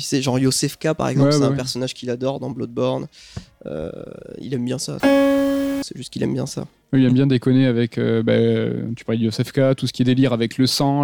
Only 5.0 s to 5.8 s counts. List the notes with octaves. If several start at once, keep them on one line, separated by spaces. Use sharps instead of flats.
C#4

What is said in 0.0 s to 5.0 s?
Tu sais, genre Yosefka par exemple, Ouais, c'est ouais, un ouais. personnage qu'il adore dans Bloodborne. Euh, il aime bien ça.